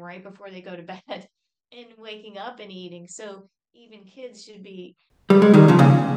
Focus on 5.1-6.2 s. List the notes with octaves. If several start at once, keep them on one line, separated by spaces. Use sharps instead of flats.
G3
G#3
D#3 G3
C#3 F3
A#2 C#3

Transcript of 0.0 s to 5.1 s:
right before they go to bed and waking up and eating. So even kids should be,